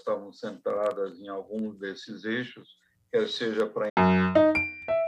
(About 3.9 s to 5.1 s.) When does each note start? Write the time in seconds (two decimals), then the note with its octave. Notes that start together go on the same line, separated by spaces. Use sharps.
3.97 F#2
4.35 D#4
4.55 D7
4.88 E5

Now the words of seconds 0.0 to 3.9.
estavam centradas em alguns desses eixos, quer seja para